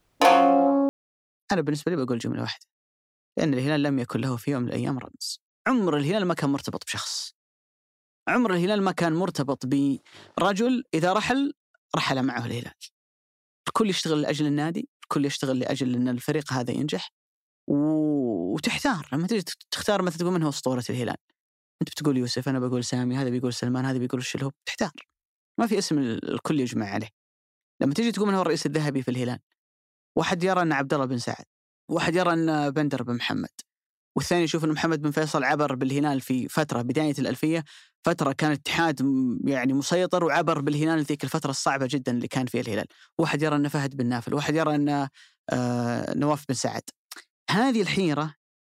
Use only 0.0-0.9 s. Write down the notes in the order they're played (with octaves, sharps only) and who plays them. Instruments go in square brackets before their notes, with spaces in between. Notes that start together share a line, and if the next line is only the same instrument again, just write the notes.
[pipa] F3 F#3 [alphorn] C#4